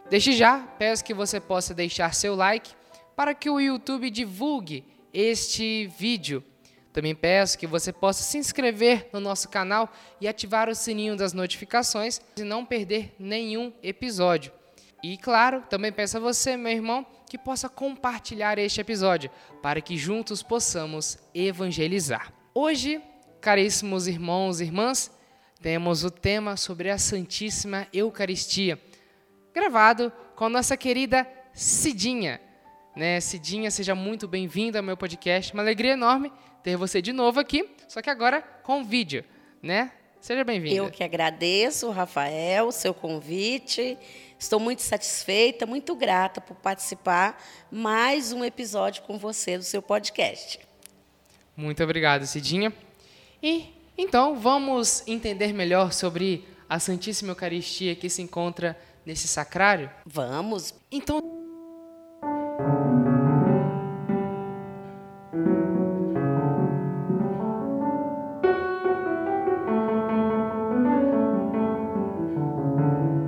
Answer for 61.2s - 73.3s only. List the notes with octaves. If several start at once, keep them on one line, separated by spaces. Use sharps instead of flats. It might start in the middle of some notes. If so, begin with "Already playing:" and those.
Already playing: E4
D4
C#3
D3
B2
B2
C#3
D3
F#3
G3
G3
E3
F#3
E3
F#3
E3
C#3
D3
F#3
F#3
G3
A3
C#4
D4
F#4
F#4
E4
G4
F#4
A3
A3
A3
A3
A3
B3
D4
C#4
A3
G3
A3
A3
G3
E3
D3
C#3
D3
E3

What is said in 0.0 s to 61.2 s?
Desde já, peço que você possa deixar seu like para que o YouTube divulgue este vídeo. Também peço que você possa se inscrever no nosso canal e ativar o sininho das notificações e não perder nenhum episódio. E claro, também peço a você, meu irmão, que possa compartilhar este episódio para que juntos possamos evangelizar. Hoje Caríssimos irmãos e irmãs, temos o tema sobre a Santíssima Eucaristia, gravado com a nossa querida Cidinha. Né? Cidinha, seja muito bem-vinda ao meu podcast. Uma alegria enorme ter você de novo aqui, só que agora com vídeo, né? Seja bem-vinda. Eu que agradeço, Rafael, o seu convite. Estou muito satisfeita, muito grata por participar mais um episódio com você do seu podcast. Muito obrigado, Cidinha. E então vamos entender melhor sobre a Santíssima Eucaristia que se encontra nesse sacrário? Vamos. Então,